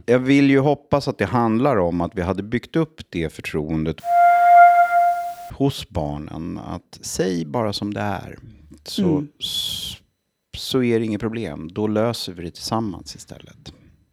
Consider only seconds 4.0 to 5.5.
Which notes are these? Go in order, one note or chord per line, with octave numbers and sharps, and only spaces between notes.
F5